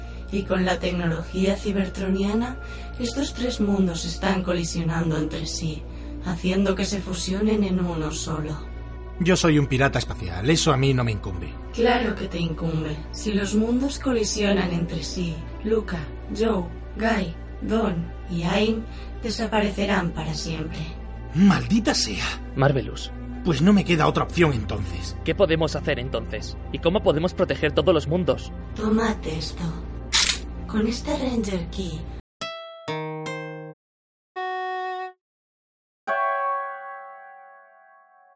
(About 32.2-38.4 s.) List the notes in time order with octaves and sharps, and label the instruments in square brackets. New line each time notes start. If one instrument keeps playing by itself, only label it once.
[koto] E5
D#3
C5
[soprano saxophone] F#4
[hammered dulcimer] C#5 E5 F#5 G5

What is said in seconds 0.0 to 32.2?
Y con la tecnología cibertroniana, estos tres mundos están colisionando entre sí, haciendo que se fusionen en uno solo. Yo soy un pirata espacial, eso a mí no me incumbe. Claro que te incumbe. Si los mundos colisionan entre sí, Luca, Joe, Guy, Don y Aim desaparecerán para siempre. Maldita sea. Marvelous, Pues no me queda otra opción entonces. ¿qué podemos hacer entonces? ¿Y cómo podemos proteger todos los mundos? Tomad esto. Con esta Ranger Key